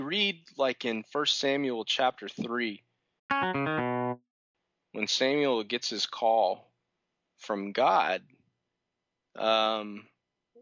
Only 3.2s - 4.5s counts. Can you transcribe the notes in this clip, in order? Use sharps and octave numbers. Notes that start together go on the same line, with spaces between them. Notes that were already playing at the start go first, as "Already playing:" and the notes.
C#4
F#3
C#3
D#3
B2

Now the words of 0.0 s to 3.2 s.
read like in 1 Samuel chapter 3,